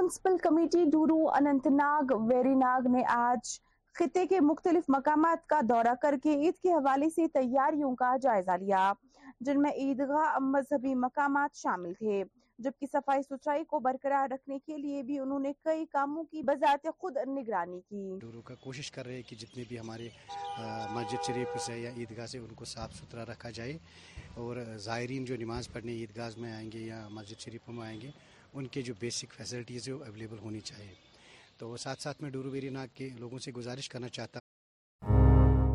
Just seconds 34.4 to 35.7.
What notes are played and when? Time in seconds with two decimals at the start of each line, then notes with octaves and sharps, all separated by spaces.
35.04 C2 G#2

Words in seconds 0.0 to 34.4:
municipal committee Doru Anant Nag ناگ نے آج خطے کے مختلف مقامات کا دورہ کر کے عید کے حوالے سے تیاریوں کا جائزہ لیا جن میں عیدگاہ مذہبی مقامات شامل تھے جبکہ صفائی ستھرائی کو برقرار رکھنے کے لیے بھی انہوں نے کئی کاموں کی بذات خود نگرانی کی کا کوشش کر رہے ہیں کہ جتنے بھی ہمارے مسجد شریف سے یا عیدگاہ سے ان کو صاف ستھرا رکھا جائے اور زائرین جو نماز پڑھنے عیدگاہ میں آئیں گے یا مسجد شریفوں میں آئیں گے ان کے جو بیسک فیسلٹیز ہیں وہ ہونی چاہیے تو ساتھ ساتھ میں ڈورو ویری ناگ کے لوگوں سے گزارش کرنا چاہتا